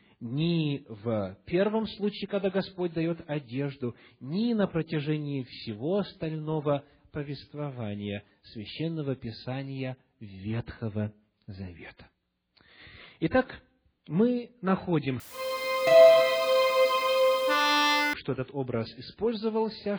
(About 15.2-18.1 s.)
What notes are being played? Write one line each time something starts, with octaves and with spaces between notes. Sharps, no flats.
C5 C6 D#6
E5
D4